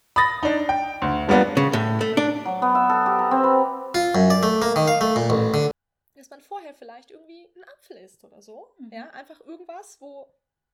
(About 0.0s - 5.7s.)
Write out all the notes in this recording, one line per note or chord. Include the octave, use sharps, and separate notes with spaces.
B5 D#6 A6 A#6
D4 D#4
G5
D2
F3 G3 A#3 B3 D4
C#3
A2
A3
D4
F#3
B3
E5
A4
G4
A#5
C4
B4
F4
F#2
D5
A3
A#3
D#3
F5
A3
A#2
A1
D3